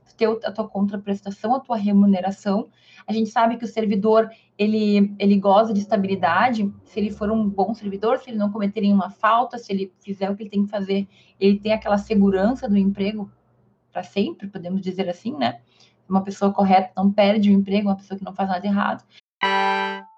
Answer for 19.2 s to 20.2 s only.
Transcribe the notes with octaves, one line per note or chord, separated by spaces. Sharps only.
G3 A4 G5 B5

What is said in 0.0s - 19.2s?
ter a tua contraprestação, a tua remuneração. A gente sabe que o servidor, ele, ele goza de estabilidade, se ele for um bom servidor, se ele não cometer nenhuma falta, se ele fizer o que ele tem que fazer, ele tem aquela segurança do emprego para sempre, podemos dizer assim, né? uma pessoa correta não perde o emprego, uma pessoa que não faz nada errado.